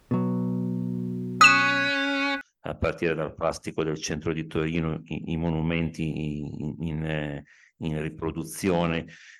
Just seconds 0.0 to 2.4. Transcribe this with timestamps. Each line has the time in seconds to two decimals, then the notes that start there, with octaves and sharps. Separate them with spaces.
0.11 B2 F#3
1.41 C#4 D#6 F#6 B6 D#7 E7